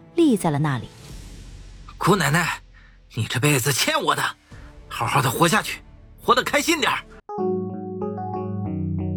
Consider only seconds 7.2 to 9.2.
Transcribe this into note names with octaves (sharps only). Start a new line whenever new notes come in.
G#4
G#2 F#3 F#4
G#2 F#3
G#2 F#3 G#4
F#4
G#2 F#3 F#4
F#2 D#3 F#3
D#3 F#3